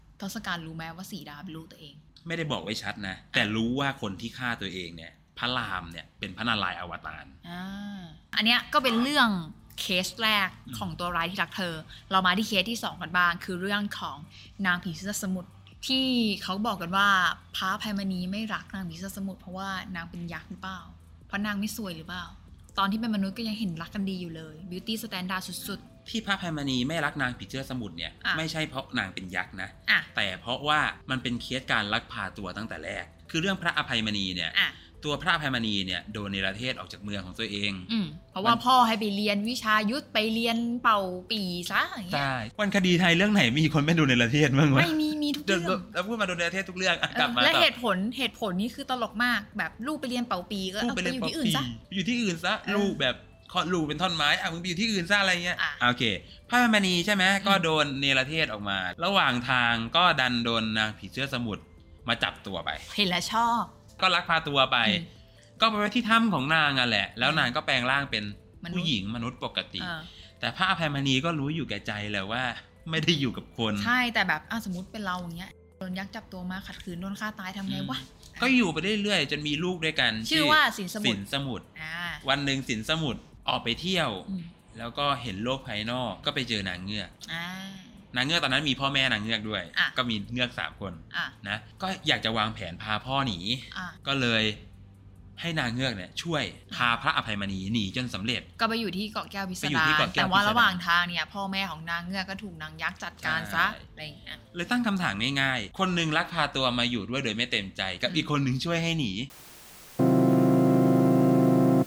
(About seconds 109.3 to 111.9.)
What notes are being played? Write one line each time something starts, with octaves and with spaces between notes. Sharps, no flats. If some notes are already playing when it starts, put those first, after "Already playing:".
C3 D#3 F#3 C4 E4 F4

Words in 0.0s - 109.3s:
ทศกัณฐ์รู้ไหมว่าสีดาเป็นลูกตัวเองไม่ได้บอกไว้ชัดนะ แต่รู้ว่าคนที่ฆ่าตัวเองเนี่ยพระรามเนี่ยเป็นพระนารายณ์อวตารอ่าอันเนี้ยก็เป็นเรื่องเคสแรกของตัวร้ายที่รักเธอเรามาที่เคสที่สองกันบ้าง คือเรื่องของนางผีเสื้อสมุทรที่เขาบอกกันว่าพระอภัยมณีไม่รักนางผีเสื้อสมุทรเพราะว่านางเป็นยักษ์หรือเปล่าเพราะนางไม่สวยหรือเปล่า ตอนที่เป็นมนุษย์ก็ยังเห็นรักกันดีอยู่เลย beauty standard สุด ที่พระพายมณีไม่รักนางผีเสื้อสมุทรเนี่ยอะไม่ใช่เพราะนางเป็นยักษ์นะๆอะแต่เพราะว่ามันเป็นเคสการลักพาตัวตั้งแต่แรก คือเรื่องพระอภัยมณีเนี่ยอะตัวพระอภัยมณีเนี่ยโดนเนรเทศออกจากเมืองของตัวเองอืมเพราะว่าพ่อให้ไปเรียนวิชายุทธไปเรียนเป่าปีซะอย่างเงี้ยใช่วันคดีไทยเรื่องไหนมีคนไม่โดนเนรเทศบ้างวะไม่มีมีทุกเดี๋ยวเรื่องแล้วพูดมาโดนเนรเทศทุกเรื่องอะเอกลับอมาและต่อเหตุผลเหตุผลนี่คือตลกมากแบบลูกไปเรียนเป่าปีก็ลูกเอาไปไปเรียนอยู่ปที่อื่นซะอยู่ที่อื่นซะเออลูกแบบคลอดลูกเป็นท่อนไม้อะมึงไปอยู่ที่อื่นซะอะไรเงี้ยอะโอเคพระอภัยมณีใช่ไหมก็โดนเนรเทศออกมา ระหว่างทางก็ดันโดนนางผีเสื้อสมุทรมาจับตัวไปเห็นแล้วชอบก็ลักพาตัวไปอืมก็ไปไว้ที่ถ้ำของนางอะแหละ แล้วนางก็แปลงร่างเป็นมนุษย์ผู้หญิงมนุษย์ปกติเออแต่พระอภัยมณีก็รู้อยู่แก่ใจแหละว่าไม่ได้อยู่กับคน ใช่แต่แบบอะสมมติเป็นเราอย่างเงี้ยโดนยักษ์จับตัวมาขัดขืนโดนฆ่าตายทำไงวะก็อยู่ไปเรื่อยๆจนมีลูกด้วยกัน ชื่อว่าสินสมุสิทนรสมุทรอ่าวันหนึ่งสินสมุทรออกไปเที่ยวอืมแล้วก็เห็นโลกภายนอกก็ไปเจอนางเงือกอ่านางเงือกตอนนั้นมีพ่อแม่นางเงือกด้วย อะก็มีเงือกสามคนอะนะก็อยากจะวางแผนพาพ่อหนีอะก็เลยให้นางเงือกเนี่ยช่วยพาพระอภัยมณีหนีจนสำเร็จ ก็ไปอยู่ที่เกาะแก้วพิสไปอยู่ดาที่รเกาะแก้วแต่ว่าพิสดารระหว่างทางเนี่ย พ่อแม่ของนางเงือกก็ถูกนางยักษ์จัดการซะใช่ อะไรอย่างเงี้ย เลยตั้งคำถามง่ายๆ คนหนึ่งลักพาตัวมาอยู่ด้วยโดยไม่เต็มใจ กับอืม อีกคนหนึ่งช่วยให้หนี